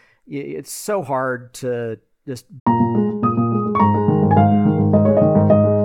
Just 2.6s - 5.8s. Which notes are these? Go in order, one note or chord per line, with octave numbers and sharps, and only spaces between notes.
A#2 A#5
A#2
G#3
G#3
A#2 D#6
A#2
G#3
G#3
C#6
G#2 A#5
G#3
D#3
G#2
G#5
G#2 F5
G#3
D#3
G#2
G#2 D#5
G#3 C#5
D#3 D#5
G#2
G#2 D#5
G#3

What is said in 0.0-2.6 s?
It's so hard to just